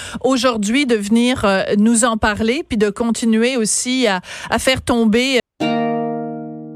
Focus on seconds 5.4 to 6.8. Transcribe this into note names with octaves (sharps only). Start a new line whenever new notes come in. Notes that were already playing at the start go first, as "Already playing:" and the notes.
D#3 A#3 A#4 A#5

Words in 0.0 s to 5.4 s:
aujourd'hui de venir euh, nous en parler, puis de continuer aussi à, à faire tomber